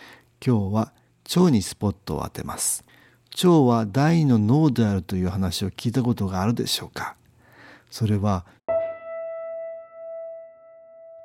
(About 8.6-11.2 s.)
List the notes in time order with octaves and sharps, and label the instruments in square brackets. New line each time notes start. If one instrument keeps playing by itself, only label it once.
[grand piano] E5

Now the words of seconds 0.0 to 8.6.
今日は腸にスポットを当てます。腸は第二の脳であるという話を聞いたことがあるでしょうか。それは